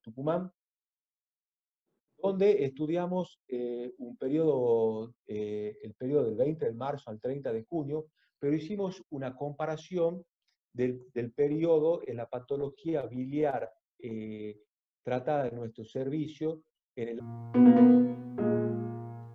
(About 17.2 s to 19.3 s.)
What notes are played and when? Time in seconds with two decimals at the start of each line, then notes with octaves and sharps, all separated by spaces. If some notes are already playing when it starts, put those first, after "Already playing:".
Already playing: A#2
17.54 B2 B3
17.65 A#3
17.76 B3
18.38 A#2 G#3